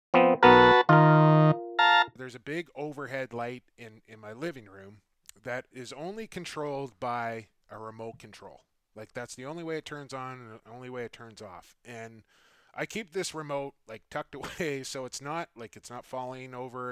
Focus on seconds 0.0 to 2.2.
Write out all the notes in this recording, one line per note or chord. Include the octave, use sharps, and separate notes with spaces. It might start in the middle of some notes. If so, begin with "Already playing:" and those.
F3 B3 C4
B1 B3 F#4 A#4 B4 A5
D#3 F4 A#4
F5 A5 A#5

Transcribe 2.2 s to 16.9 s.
There's a big overhead light in in my living room that is only controlled by a remote control. Like that's the only way it turns on and the only way it turns off. And I keep this remote like tucked away so it's not like it's not falling over